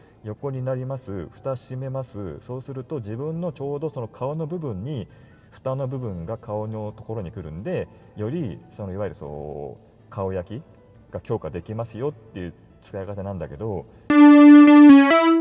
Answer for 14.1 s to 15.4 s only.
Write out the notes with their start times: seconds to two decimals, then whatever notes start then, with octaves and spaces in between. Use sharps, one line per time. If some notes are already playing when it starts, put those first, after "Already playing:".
Already playing: D4
14.67 D4
14.89 C#4
15.10 E4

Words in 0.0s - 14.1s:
横になります蓋閉めますそうすると自分のちょうどその顔の部分に蓋の部分が顔のところに来るんでよりそのいわゆるそう顔焼きが強化できますよっていう使い方なんだけど